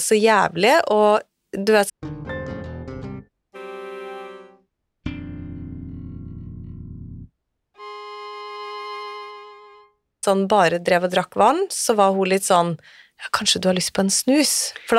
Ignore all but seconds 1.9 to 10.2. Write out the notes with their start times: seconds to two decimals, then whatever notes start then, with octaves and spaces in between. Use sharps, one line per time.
2.03 D#1 D3 D#3
2.25 E1 G2 D3 C5 A6
2.48 F2 A2 C#3
2.64 E2 B2
2.88 G1 C3
3.01 G#1 C3 G3
3.54 F#3 G3 C4 G4
5.05 D#1 F2 C4 D4
7.77 G#4 C6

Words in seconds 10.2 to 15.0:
sånn bare drev og drakk vann, så var hun litt sånn ja, Kanskje du har lyst på en snus? For